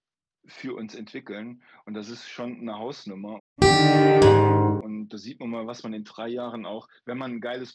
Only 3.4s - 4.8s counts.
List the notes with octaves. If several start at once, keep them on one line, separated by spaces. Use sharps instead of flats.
D3 D#3 G4
G#2